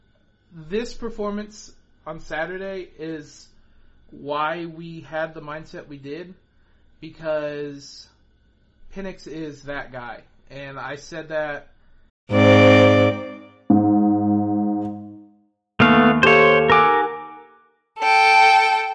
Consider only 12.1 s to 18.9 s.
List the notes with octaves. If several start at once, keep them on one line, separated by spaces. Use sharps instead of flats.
G#2 C4 D5
G#2
D#2 A3 B3 F5
G4 A4 C5 C#5 F5
A#4 F#5 G#5 D6 E6
A4 G5